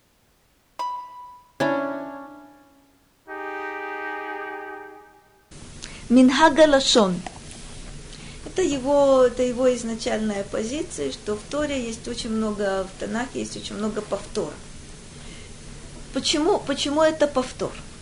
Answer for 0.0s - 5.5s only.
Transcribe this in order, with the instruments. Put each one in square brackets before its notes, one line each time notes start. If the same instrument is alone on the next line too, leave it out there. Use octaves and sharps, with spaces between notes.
[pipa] B5
[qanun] C#4 D4 [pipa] E4
[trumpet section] D#4 G4 G#4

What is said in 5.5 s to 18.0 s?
Минхага лашон. Это его, это его изначальная позиция, что в Торе есть очень много, в Танахе есть очень много повторов. Почему, почему это повтор?